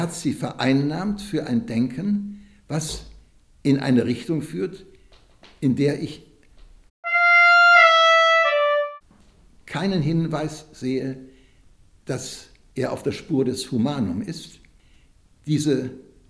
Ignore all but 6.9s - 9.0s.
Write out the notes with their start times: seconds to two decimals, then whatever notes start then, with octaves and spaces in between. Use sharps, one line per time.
7.06 F5
7.76 E5
8.44 D5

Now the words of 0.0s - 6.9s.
hat sie vereinnahmt für ein Denken, was in eine Richtung führt, in der ich